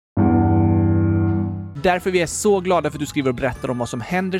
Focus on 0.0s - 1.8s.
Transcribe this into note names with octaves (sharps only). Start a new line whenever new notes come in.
E2 G2